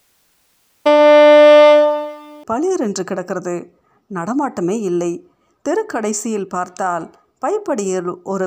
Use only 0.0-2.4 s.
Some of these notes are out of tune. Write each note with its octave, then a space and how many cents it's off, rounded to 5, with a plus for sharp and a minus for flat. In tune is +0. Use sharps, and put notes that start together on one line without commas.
D4 +25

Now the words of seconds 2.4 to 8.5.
பளிர் என்று கிடக்கிறது. நடமாட்டமே இல்லை. தெருக்கடைசியில் பார்த்தால் பைப்படியில் ஒரு